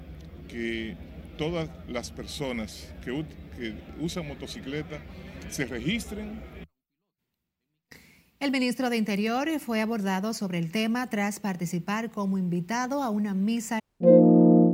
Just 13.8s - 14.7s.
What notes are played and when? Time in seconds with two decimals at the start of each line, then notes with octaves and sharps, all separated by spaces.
14.01 F3 A#3 D#4 C5